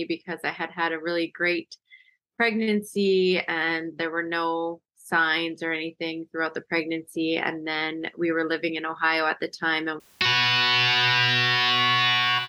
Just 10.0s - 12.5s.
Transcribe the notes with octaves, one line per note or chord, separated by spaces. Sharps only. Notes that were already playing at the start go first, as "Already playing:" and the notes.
F#4 B4